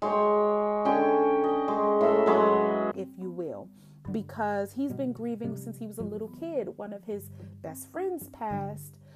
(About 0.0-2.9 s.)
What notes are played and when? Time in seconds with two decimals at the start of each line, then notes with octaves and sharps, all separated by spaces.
0.02 G#3 C#5 G5
0.85 D3 C#4 G5 G#5
1.44 D#5
1.68 G#3
2.01 A2 E5
2.26 F#3 G#3 B4 E5